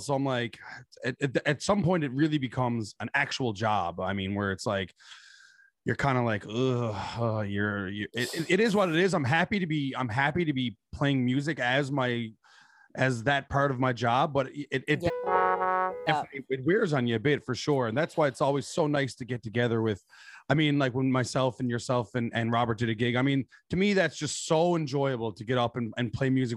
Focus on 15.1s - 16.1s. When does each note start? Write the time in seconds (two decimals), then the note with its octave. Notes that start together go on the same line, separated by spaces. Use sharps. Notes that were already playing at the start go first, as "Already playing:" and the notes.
Already playing: B4
15.26 F#3 G#4
15.34 A#4
15.43 G#4
15.58 F#3
15.90 B4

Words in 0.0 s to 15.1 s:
So I'm like, at, at, at some point, it really becomes an actual job. I mean, where it's like, you're kind of like, ugh, you're, you it, it is what it is. I'm happy to be, I'm happy to be playing music as my as that part of my job, but it, it yeah.